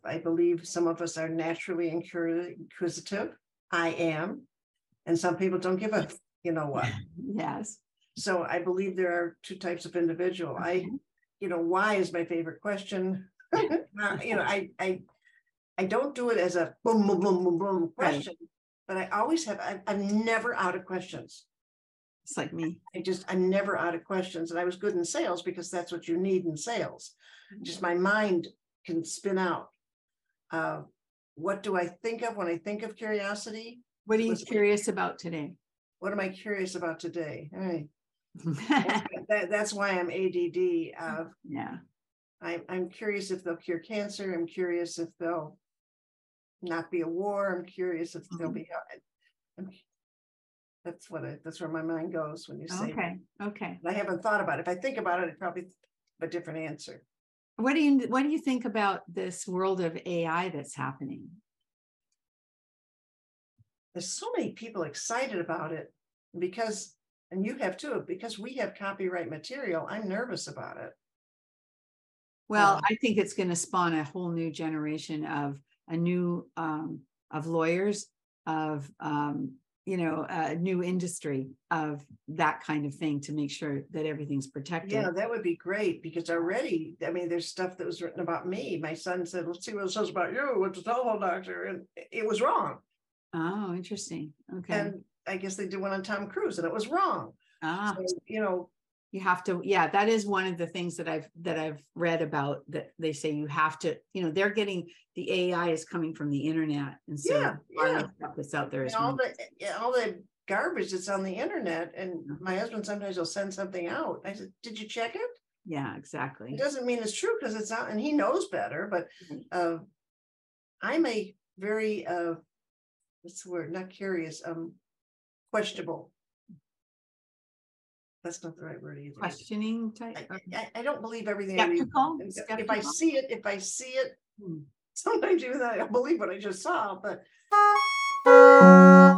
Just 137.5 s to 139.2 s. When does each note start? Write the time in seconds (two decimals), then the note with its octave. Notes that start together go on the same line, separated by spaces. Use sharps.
137.52 G#4
137.75 C#6
138.26 C#4 B4
138.61 F#3